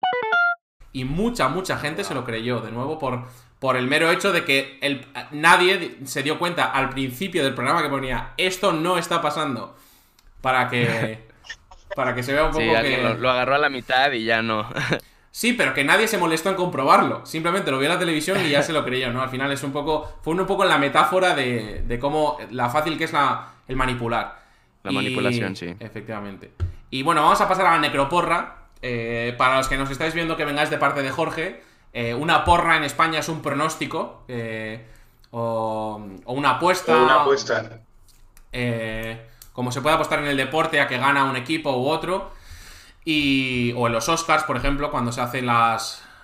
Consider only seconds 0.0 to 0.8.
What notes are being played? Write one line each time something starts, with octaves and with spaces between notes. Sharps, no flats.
F#5
B4
A4
F5